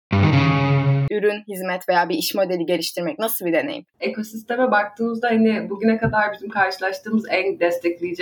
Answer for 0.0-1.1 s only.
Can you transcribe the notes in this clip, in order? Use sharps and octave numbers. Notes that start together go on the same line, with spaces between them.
G2
D#3
C#3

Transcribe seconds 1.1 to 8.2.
ürün, hizmet veya bir iş modeli geliştirmek nasıl bir deneyim? Ekosisteme baktığımızda hani bugüne kadar bizim karşılaştığımız en destekleyici